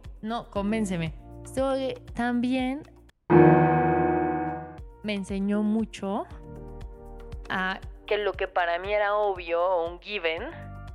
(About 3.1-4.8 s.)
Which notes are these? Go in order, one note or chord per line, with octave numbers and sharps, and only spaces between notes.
E2 D#3 F3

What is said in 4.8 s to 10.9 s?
me enseñó mucho a Que lo que para mí era obvio o un given,